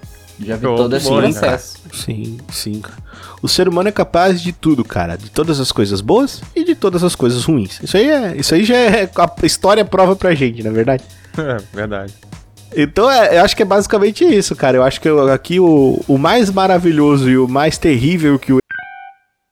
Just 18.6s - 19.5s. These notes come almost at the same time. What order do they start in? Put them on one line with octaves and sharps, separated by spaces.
G6 F#6 F#5 G5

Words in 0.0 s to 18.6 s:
Já vi todo esse processo. Sim, sim. O ser humano é capaz de tudo, cara. De todas as coisas boas e de todas as coisas ruins. Isso aí, é, isso aí já é. A história prova pra gente, na verdade. É, verdade. Então, é, eu acho que é basicamente isso, cara. Eu acho que eu- aqui o, o mais maravilhoso e o mais terrível que o